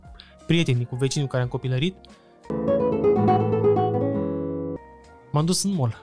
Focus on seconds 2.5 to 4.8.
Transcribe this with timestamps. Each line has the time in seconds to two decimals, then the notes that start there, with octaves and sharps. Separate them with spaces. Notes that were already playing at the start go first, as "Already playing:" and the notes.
Already playing: D2 C#3 E3 A3
2.68 C#5
2.80 B4
2.92 A4
3.04 G#4
3.16 A2 E3 G#3 F#4
3.28 F#4
3.40 A4
3.52 A4
3.64 G#4
3.76 F#4
3.94 B3
4.01 C#4
4.12 F#2 E3 G#3